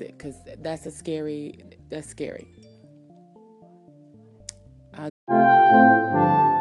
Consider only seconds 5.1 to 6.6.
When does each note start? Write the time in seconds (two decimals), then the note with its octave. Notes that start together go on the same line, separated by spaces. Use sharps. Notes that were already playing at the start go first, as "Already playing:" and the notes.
5.28 C3 A3 F4 G5
5.70 A2 A3 C4 F4
6.12 G2 D3 F3 D4 A5